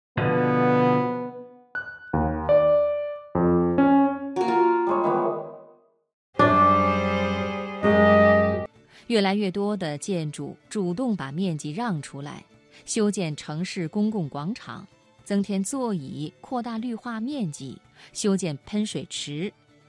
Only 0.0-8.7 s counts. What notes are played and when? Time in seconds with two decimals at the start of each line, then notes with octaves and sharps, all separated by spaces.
0.18 B2 D3 F3 B3
1.75 F#6
2.13 D#2
2.49 D5
3.35 F2
3.78 C#4
4.36 F#3 A#3
4.48 F4 A#4
4.87 G3 G#3 C#5
5.04 D#3 E3 B3
6.39 F#2 G3 D4 G#4 C5
7.83 F#2 G#3 G4 D#5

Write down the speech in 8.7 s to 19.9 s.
越来越多的建筑主动把面积让出来，修建城市公共广场。增添座椅，扩大绿化面积，修建喷水池，